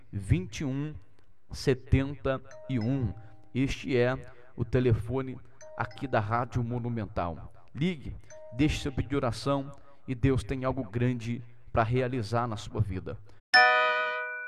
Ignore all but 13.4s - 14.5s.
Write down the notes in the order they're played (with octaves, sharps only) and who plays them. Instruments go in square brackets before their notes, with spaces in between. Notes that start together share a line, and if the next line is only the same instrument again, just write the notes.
[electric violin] B4 D#5 [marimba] F#5 [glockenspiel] F#6 D7 [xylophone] A6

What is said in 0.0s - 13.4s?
21 71. Este é o telefone aqui da Rádio Monumental. Ligue, deixe seu pedido de oração e Deus tem algo grande para realizar na sua vida.